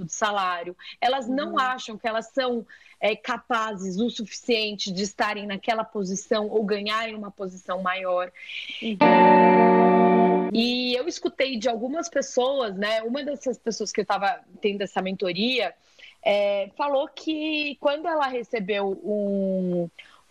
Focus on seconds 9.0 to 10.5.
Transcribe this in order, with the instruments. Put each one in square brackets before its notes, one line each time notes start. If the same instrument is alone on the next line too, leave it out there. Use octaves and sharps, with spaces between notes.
[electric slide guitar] F#3 A#3 D4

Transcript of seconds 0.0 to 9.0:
de salário, elas não uhum. acham que elas são é, capazes o suficiente de estarem naquela posição ou ganharem uma posição maior. Uhum.